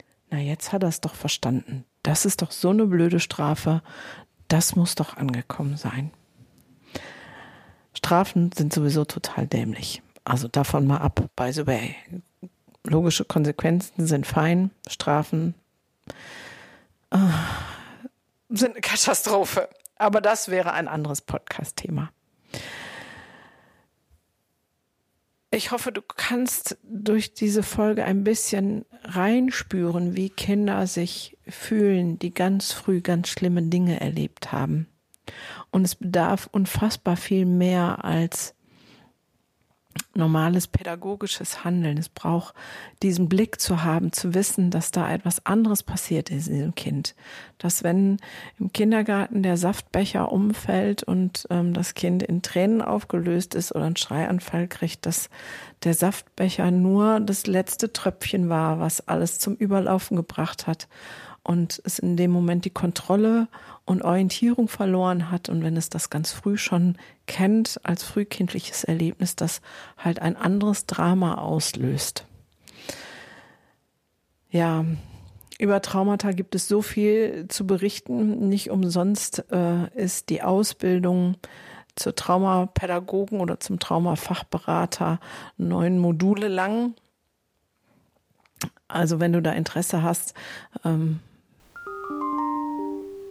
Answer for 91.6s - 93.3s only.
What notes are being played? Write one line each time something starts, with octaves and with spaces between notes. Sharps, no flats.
F6
G4 D#6
D6
D4
C6
D4
A#5
D4
G4
G4